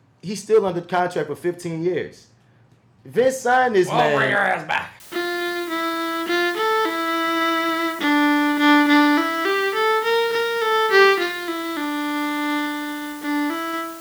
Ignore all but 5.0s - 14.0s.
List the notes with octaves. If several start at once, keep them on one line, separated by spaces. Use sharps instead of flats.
F4
E4
F4
A4
E4
D4
D4
D4
E4
G4
A4
A#4
A#4
A4
G4
F4
E4
D4
D4
E4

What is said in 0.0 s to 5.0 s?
he's still under contract for 15 years. Vince signed this Well, man, bring your ass back.